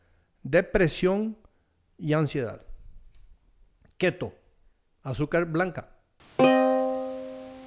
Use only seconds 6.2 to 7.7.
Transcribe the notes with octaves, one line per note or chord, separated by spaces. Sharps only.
C4 D#5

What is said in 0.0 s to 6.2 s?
depresión y ansiedad. Keto, azúcar blanca,